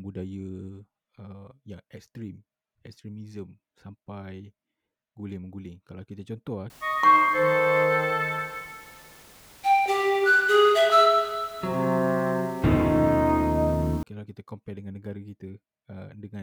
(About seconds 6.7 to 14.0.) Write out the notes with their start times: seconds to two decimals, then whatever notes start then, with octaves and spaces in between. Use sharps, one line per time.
6.82 D#5 C#6
7.03 D#4 C5 C#6
7.34 D#3 A4 C5
9.64 G5
9.87 G4
10.25 F#6
10.48 G#4
10.75 E5
10.91 E6
11.63 C3 F#3
12.64 D#2 B2 D#3 F3 A3 C#4 D#4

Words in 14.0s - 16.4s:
kalau kita compare dengan negara kita uh, dengan